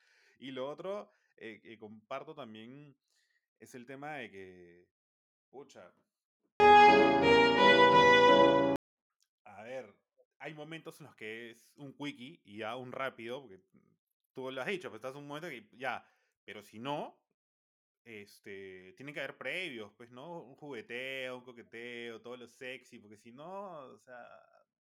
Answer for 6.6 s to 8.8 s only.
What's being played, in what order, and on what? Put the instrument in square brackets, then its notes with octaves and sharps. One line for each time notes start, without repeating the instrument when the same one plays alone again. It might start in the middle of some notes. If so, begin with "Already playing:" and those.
Already playing: [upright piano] E2 [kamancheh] G#4
[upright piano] C#3 G3 C#4 E4
[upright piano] E2 [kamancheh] A#4
[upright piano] C#3 G3 C#4 E4 [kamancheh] B4
[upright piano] E2 [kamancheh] B4
[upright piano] C#3 G3 C#4 E4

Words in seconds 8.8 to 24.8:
a ver, hay momentos en los que es un quickie y ya un rápido, porque tú lo has dicho, pues estás en un momento que ya, pero si no, este, tiene que haber previos, pues, ¿no? Un jugueteo, un coqueteo, todo lo sexy, porque si no, o sea,